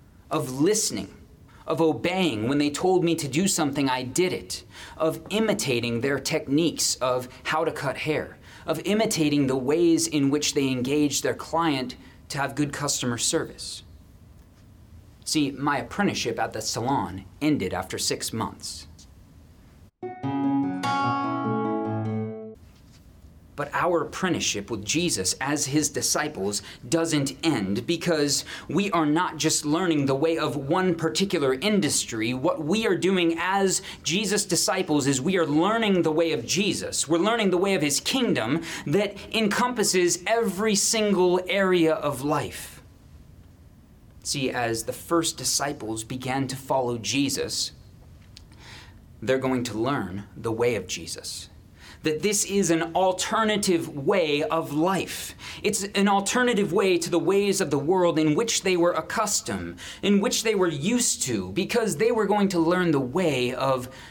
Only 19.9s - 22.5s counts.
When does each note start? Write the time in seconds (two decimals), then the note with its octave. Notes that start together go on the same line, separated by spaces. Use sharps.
20.03 F#4
20.23 C#3
20.43 C#4
20.63 F#3
20.83 B2 C#4
21.04 B2
21.24 E4
21.44 A3
21.65 E4
21.85 A2
22.05 A3